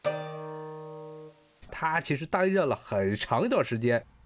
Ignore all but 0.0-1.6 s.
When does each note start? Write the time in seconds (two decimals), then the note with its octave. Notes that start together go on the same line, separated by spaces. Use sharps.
0.05 D#3 D5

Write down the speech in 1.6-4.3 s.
他其实担任了很长一段时间，